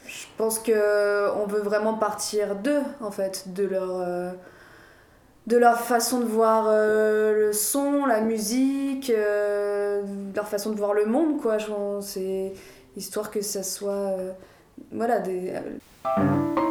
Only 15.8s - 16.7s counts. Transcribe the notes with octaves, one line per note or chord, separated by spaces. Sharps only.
E5 G5 D6
G2 C#3
D4 E4
D#4 E4 C#5 A#5 C6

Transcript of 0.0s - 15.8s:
Je pense qu'on veut vraiment partir d'eux, en fait, de leur, euh, de leur façon de voir le son, la musique, leur façon de voir le monde, quoi. C'est histoire que ça soit voilà, des,